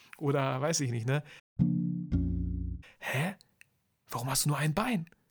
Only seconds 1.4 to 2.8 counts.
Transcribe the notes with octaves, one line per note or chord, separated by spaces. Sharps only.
C#3 F3 A#3 D4
A#1 F2 C#4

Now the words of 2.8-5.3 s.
Hä? Warum hast du nur ein Bein?